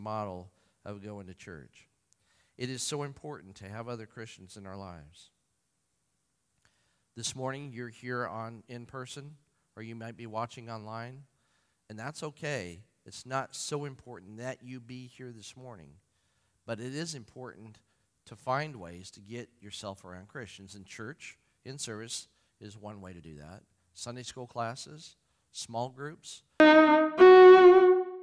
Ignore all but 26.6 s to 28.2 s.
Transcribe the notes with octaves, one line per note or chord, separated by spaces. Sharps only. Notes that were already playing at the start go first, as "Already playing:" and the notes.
Already playing: D#4
F#4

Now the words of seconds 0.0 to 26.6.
model of going to church. It is so important to have other Christians in our lives. This morning, you're here on in person, or you might be watching online, and that's okay. It's not so important that you be here this morning, but it is important to find ways to get yourself around Christians. And church, in service, is one way to do that. Sunday school classes, small groups.